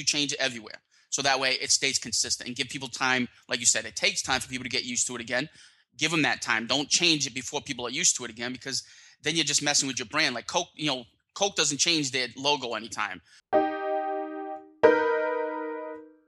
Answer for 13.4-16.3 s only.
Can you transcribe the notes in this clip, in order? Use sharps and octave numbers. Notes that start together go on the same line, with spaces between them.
D#4 G4
D#4 A#4 B4 G6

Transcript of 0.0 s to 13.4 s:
change it everywhere. So that way it stays consistent and give people time. Like you said, it takes time for people to get used to it again. Give them that time. Don't change it before people are used to it again because then you're just messing with your brand. Like Coke, you know, Coke doesn't change their logo anytime.